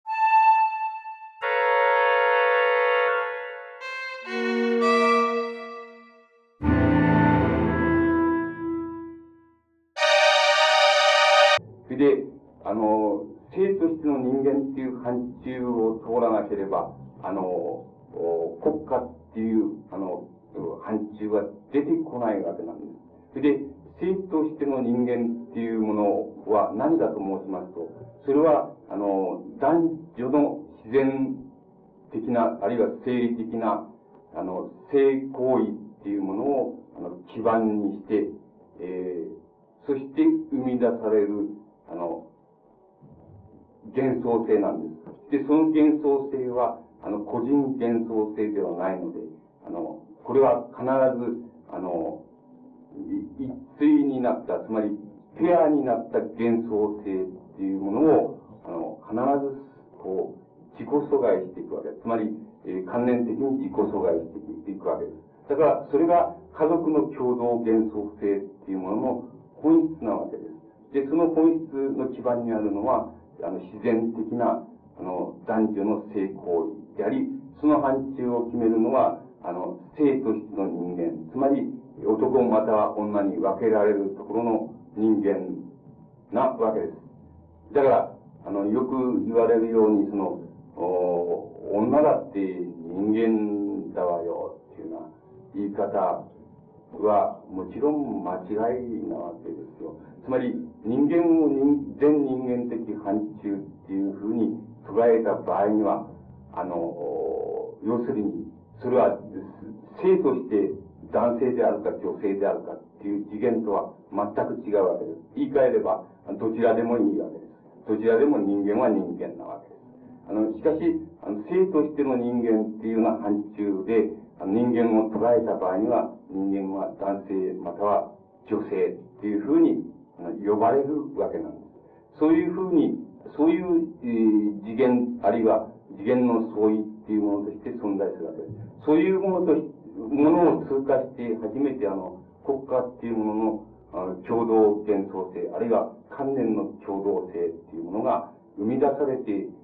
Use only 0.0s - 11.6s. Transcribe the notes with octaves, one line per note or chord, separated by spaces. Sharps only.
A5
A4 B4 C#5 F5 A#5
C5
A#3 F#4
E5 D6
E2 A2 C3 D4
E4
D5 D#5 F#5 G5 A#5 D#6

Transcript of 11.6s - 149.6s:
それで、あの、性としての人間っていう範疇を通らなければ、あの、国家っていう、あの、範疇は出てこないわけなんです。それで、性としての人間っていうものは何だと申しますと、それは、あの、男女の自然的な、あるいは生理的な、あの、性行為っていうものを、あの、基盤にして、えー、そして生み出される、あの、幻想性なんです。で、その幻想性は、あの、個人幻想性ではないので、あの、これは必ず、あの、一対になった、つまり、ペアになった幻想性っていうものを、あの、必ず、こう、自己阻害していくわけです。つまり、えー、関連的に自己阻害していくわけです。だから、それが家族の共同幻想性っていうものの本質なわけです。で、その本質の基盤にあるのは、あの、自然的な、あの、男女の性行為であり、その範疇を決めるのは、あの、性としての人間、つまり、男または女に分けられるところの人間なわけです。だから、あの、よく言われるように、その、お女だって人間だわよっていうような言い方はもちろん間違いなわけですよ。つまり人間を人全人間的範疇っていうふうに捉えた場合には、あの、要するに、それは性として男性であるか女性であるかっていう次元とは全く違うわけです。言い換えれば、どちらでもいいわけです。どちらでも人間は人間なわけです。あの、しかし、あの、性としての人間っていうような範疇で、人間を捉えた場合には、人間は男性または女性っていうふうに呼ばれるわけなんです。そういうふうに、そういう、次元、あるいは次元の相違っていうものとして存在するわけです。そういうものと、ものを通過して初めてあの、国家っていうもののあの共同幻想性、あるいは関連の共同性っていうものが生み出されて、